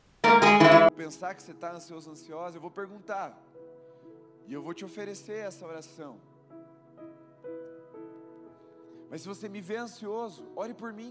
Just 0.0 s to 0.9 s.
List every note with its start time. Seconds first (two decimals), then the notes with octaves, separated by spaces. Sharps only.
0.24 G#2 A#3 A#4
0.42 G#3 G#4
0.60 E3 E4
0.64 G#3
0.71 E4